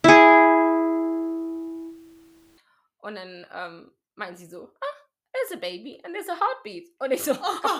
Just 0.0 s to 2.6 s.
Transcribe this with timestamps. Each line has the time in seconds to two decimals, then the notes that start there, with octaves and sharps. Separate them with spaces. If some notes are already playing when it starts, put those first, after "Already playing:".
0.04 E4 G#4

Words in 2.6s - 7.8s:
Und dann ähm, meint sie so, ah, there's a baby and there's a heartbeat. Und ich so, oh, Gott.